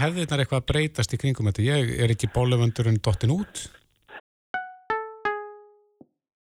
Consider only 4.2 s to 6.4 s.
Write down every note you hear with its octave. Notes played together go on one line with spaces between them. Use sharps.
F#5
A4
G#4